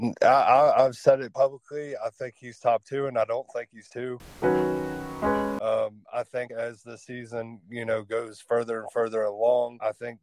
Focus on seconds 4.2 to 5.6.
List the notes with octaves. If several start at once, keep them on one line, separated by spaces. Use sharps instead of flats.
D#3 F#3 C#4 F#4 B4
G#3 C#4 B4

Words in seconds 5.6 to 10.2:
Um, I think as the season you know goes further and further along, I think